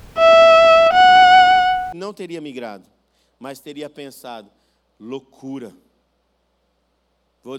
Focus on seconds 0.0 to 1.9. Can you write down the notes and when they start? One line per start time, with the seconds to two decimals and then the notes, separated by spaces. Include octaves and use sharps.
0.19 E5
0.94 F#5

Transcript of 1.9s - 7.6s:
não teria migrado, mas teria pensado: loucura. Vou